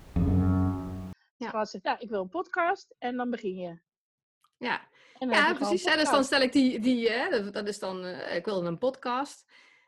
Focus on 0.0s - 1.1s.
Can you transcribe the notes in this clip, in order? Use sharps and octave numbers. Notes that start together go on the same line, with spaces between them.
F2
C#3
F#2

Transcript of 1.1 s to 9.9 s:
Dus Ja. gewoon zegt, nou, ik wil een podcast en dan begin je. Ja, dan ja precies. hè. Dus dan stel ik die, die hè, dat- is dan, eh, ik wilde een podcast.